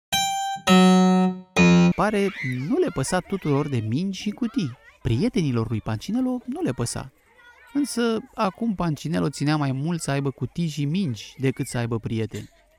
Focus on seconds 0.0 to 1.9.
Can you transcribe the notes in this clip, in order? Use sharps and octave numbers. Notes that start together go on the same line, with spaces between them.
G5
F#3
F2